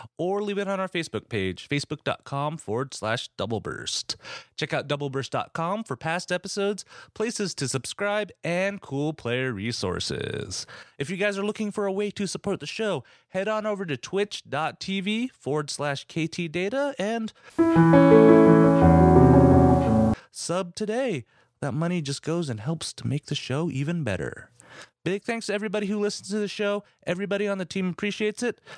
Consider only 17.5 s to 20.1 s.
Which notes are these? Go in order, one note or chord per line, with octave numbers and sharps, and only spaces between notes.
E4
E3
C#4
A3
E4
E3
C#4
E2
F#3
C3
C#4
E2
C#4
A2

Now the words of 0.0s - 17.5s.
or leave it on our Facebook page, facebook.com forward slash doubleburst. Check out doubleburst.com for past episodes, places to subscribe, and cool player resources. If you guys are looking for a way to support the show, head on over to twitch.tv forward slash ktdata and